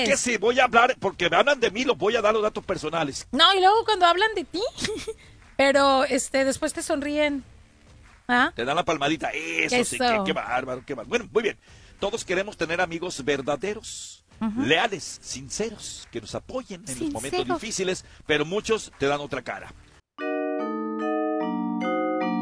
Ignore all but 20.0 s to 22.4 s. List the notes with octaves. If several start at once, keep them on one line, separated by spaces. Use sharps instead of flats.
D4 F#4 A#4 D#5 F#5
A3 D#4 A4
D#4 A4 D#5 F#5
F#3 A#3 D4
D#4 F#4 C5 F#5
F#3 A#3 D4